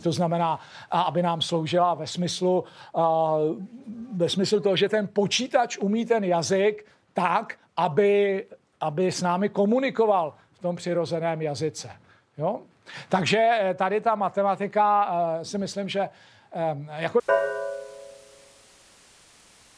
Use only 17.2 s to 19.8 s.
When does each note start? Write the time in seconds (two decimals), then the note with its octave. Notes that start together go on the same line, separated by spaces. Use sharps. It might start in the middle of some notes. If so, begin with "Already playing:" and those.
17.28 G#4 C5 C#5 E5 B5